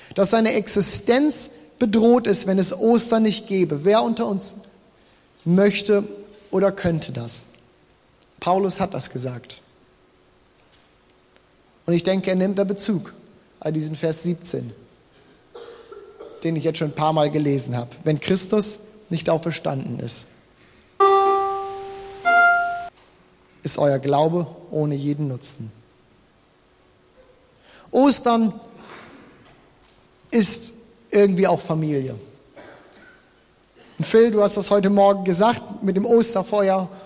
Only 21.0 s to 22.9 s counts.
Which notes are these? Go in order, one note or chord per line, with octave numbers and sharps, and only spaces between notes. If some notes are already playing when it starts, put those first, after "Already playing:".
Already playing: G4
F5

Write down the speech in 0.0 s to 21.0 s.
dass seine Existenz bedroht ist, wenn es Ostern nicht gäbe. Wer unter uns möchte oder könnte das? Paulus hat das gesagt. Und ich denke, er nimmt da Bezug an diesen Vers 17, den ich jetzt schon ein paar Mal gelesen habe. Wenn Christus nicht auferstanden ist,